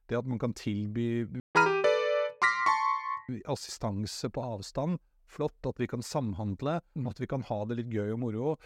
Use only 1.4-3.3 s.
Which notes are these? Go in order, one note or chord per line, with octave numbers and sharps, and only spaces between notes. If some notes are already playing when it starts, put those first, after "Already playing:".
E3 G#4 A#5 B5 F6 D#7
G4
A4 B4 D5
C6 D6 F6 A#6 B6
A5 C6 C#6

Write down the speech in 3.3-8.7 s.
assistanse på avstand, flott. At vi kan samhandle, Mm. at vi kan ha det litt gøy og moro.